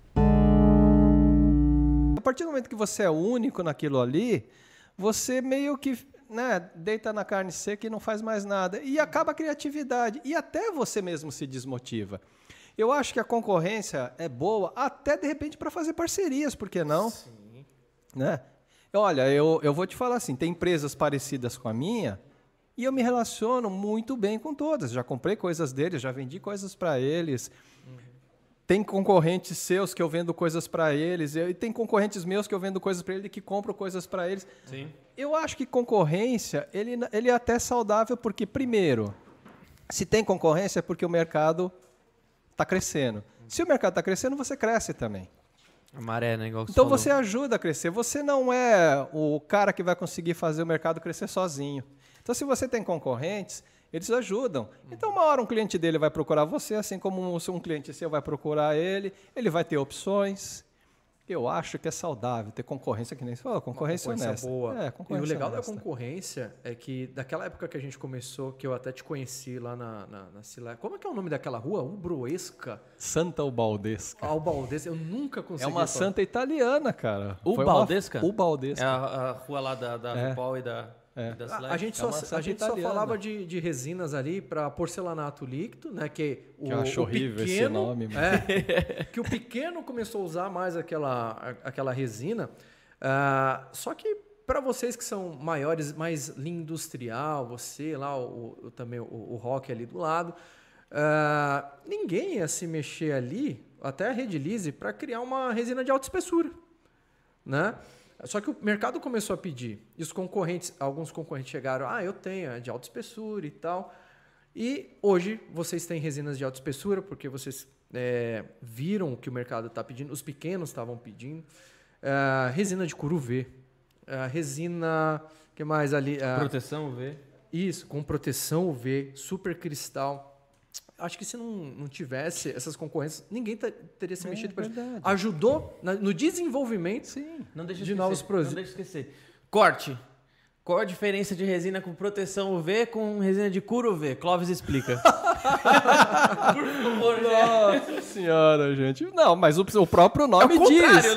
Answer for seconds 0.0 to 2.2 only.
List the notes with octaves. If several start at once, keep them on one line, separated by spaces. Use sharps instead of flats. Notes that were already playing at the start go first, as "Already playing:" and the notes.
A#1 D3 G#3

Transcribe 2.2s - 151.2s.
A partir do momento que você é único naquilo ali, você meio que né, deita na carne seca e não faz mais nada. E acaba a criatividade. E até você mesmo se desmotiva. Eu acho que a concorrência é boa, até de repente para fazer parcerias, por que não? Sim. Né? Olha, eu, eu vou te falar assim: tem empresas parecidas com a minha e eu me relaciono muito bem com todas. Já comprei coisas deles, já vendi coisas para eles. Tem concorrentes seus que eu vendo coisas para eles, e tem concorrentes meus que eu vendo coisas para eles e que compro coisas para eles. Sim. Eu acho que concorrência, ele, ele é até saudável porque, primeiro, se tem concorrência é porque o mercado está crescendo. Se o mercado está crescendo, você cresce também. A maré, né? Igual que Então falou. você ajuda a crescer. Você não é o cara que vai conseguir fazer o mercado crescer sozinho. Então, se você tem concorrentes, eles ajudam. Então, uma hora um cliente dele vai procurar você, assim como um, cliente seu vai procurar ele, ele vai ter opções. Eu acho que é saudável ter concorrência que nem você falou, concorrência, honesta. boa. É, e concorrência o legal honesta. da concorrência é que daquela época que a gente começou, que eu até te conheci lá na, na, na Cila- Como é que é o nome daquela rua? Ubroesca? Santa Ubaldesca. Albaldesca. Eu nunca consegui É uma falar. santa italiana, cara. Foi uma- Ubaldesca? Ubaldesca. É a, a rua lá da, da É. E da, É. A, a gente, É só, a gente só falava de, de resinas ali para porcelanato líquido, né? Que o, Que eu acho o horrível esse pequeno, nome, mano. é, que o pequeno começou a usar mais aquela, aquela resina. Ah, só que para vocês que são maiores, mais linha industrial, você lá, o, o- também o, o rock ali do lado, ah, ninguém ia se mexer ali, até a Rede Lise, para criar uma resina de alta espessura né? Só que o mercado começou a pedir. E os concorrentes, alguns concorrentes chegaram, ah, eu tenho, é de alta espessura e tal. E hoje vocês têm resinas de alta espessura, porque vocês é, viram o que o mercado está pedindo, os pequenos estavam pedindo. Ah, resina de couro V. Ah, resina. que mais ali? Ah, Proteção, vê. isso, com proteção UV, super cristal. Acho que se não, não tivesse essas concorrências, ninguém ter- teria se mexido. pra isso. verdade. Ajudou na- no desenvolvimento Sim. Não deixa de esquecer, novos produtos. Não deixa esquecer. Corte. Qual a diferença de resina com proteção UV com resina de cura UV? Clóvis explica. Por favor. Nossa senhora, gente. Não, mas o, o próprio nome É o diz.